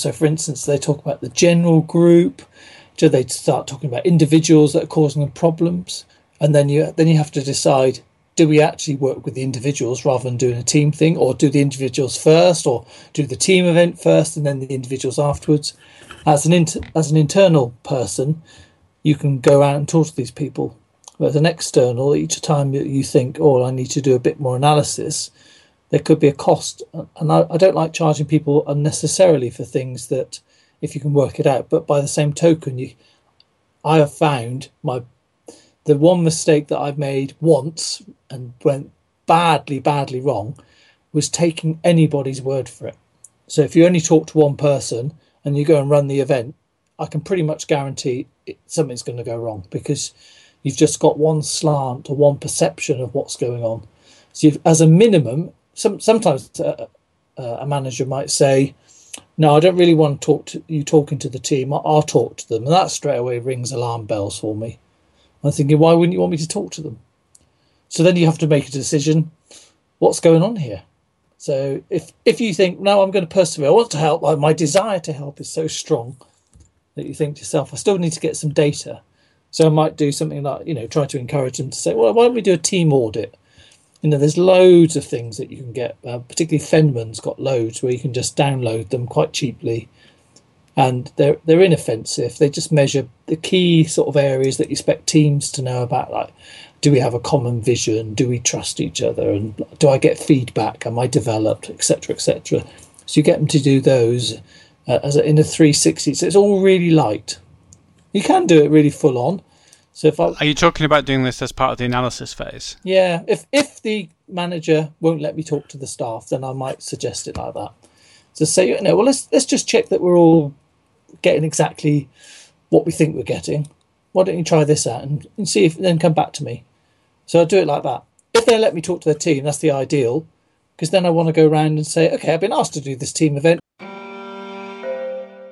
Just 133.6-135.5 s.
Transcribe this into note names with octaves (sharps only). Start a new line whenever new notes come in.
G3 A#3
C5 E5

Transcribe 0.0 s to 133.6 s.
So, for instance, they talk about the general group. Do they start talking about individuals that are causing them problems? And then you then you have to decide: do we actually work with the individuals rather than doing a team thing, or do the individuals first, or do the team event first and then the individuals afterwards? As an inter- as an internal person, you can go out and talk to these people. But as an external, each time you think, "Oh, I need to do a bit more analysis," there could be a cost, and I, I don't like charging people unnecessarily for things that, if you can work it out. But by the same token, you, I have found my the one mistake that I've made once and went badly, badly wrong was taking anybody's word for it. So if you only talk to one person and you go and run the event, I can pretty much guarantee it, something's going to go wrong because you've just got one slant or one perception of what's going on. So, as a minimum, some sometimes uh, uh, a manager might say, "No, I don't really want to talk to you talking to the team. I'll, I'll talk to them," and that straight away rings alarm bells for me. I'm thinking, why wouldn't you want me to talk to them? So then you have to make a decision. What's going on here? So if if you think, no, I'm going to persevere, I want to help. My desire to help is so strong that you think to yourself, I still need to get some data. So I might do something like, you know, try to encourage them to say, well, why don't we do a team audit? You know, there's loads of things that you can get. Uh, particularly Fenman's got loads where you can just download them quite cheaply and they're they're inoffensive. They just measure the key sort of areas that you expect teams to know about, like do we have a common vision, do we trust each other, and do I get feedback, am I developed, etc., etc. So you get them to do those uh, as a, in a 360. So it's all really light. You can do it really full on. So if I Are you talking about doing this as part of the analysis phase? yeah, if if the manager won't let me talk to the staff, then I might suggest it like that. To say, you know, well, let's let's just check that we're all getting exactly what we think we're getting. Why don't you try this out and, and see if then come back to me? So I do it like that. If they let me talk to their team, that's the ideal, because then I want to go around and say, okay, I've been asked to do this team event.